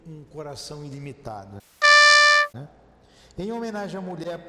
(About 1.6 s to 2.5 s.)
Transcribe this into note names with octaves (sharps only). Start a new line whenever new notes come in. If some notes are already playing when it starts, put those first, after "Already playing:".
D5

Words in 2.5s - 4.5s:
né? Em homenagem à mulher,